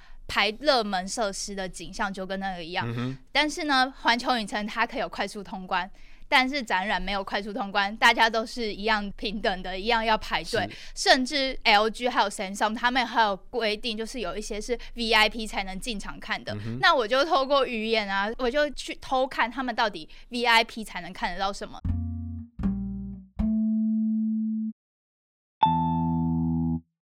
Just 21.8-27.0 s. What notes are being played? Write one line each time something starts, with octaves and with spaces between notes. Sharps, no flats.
F2 A#3
A#1 G3
A3
E2 A5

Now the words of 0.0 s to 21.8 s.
排热门设施的景象就跟那个一样，嗯、但是呢，环球影城它可以有快速通关。但是展览没有快速通关，大家都是一样平等的，一样要排队。甚至 LG 还有 Samsung，他们还有规定，就是有一些是 VIP 才能进场看的、嗯。那我就透过语言啊，我就去偷看他们到底 VIP 才能看得到什么。